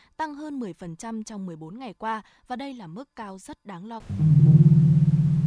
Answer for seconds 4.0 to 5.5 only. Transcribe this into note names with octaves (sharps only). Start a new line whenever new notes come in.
G2
D#3
C#3
F3
D#3
F3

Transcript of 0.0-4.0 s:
tăng hơn 10% trong 14 ngày qua, và đây là mức cao rất đáng lo